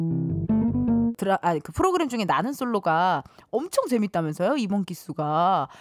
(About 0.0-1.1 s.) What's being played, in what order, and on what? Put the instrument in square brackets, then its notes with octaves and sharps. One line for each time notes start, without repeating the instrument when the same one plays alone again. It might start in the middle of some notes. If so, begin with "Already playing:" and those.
Already playing: [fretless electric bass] E3
C3
G1
G1 A3
A#3
G1
B3
G1 A#3